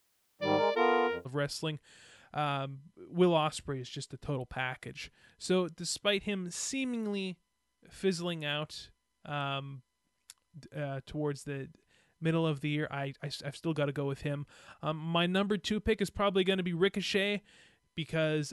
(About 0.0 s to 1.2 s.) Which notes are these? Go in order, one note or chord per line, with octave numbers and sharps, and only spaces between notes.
G#2 D#3 G3 D5
G#3 A#4
B3 F4 A4 A#4
F2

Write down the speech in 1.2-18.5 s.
of wrestling. Um, Will Ospreay is just a total package. So, despite him seemingly fizzling out um, uh, towards the middle of the year. I, I have still got to go with him. Um, my number two pick is probably going to be Ricochet because